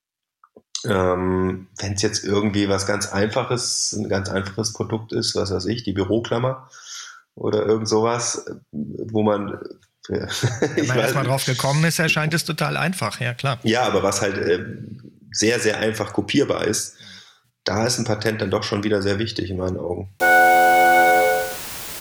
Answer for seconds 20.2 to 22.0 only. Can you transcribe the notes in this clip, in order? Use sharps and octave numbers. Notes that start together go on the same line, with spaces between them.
F2 F#5